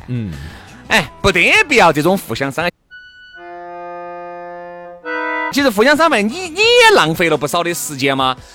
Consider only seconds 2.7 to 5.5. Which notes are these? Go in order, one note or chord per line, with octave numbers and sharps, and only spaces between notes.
F#6
F3
D#4 B4 E5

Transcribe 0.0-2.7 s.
嗯。哎，不得必要这种互相伤害。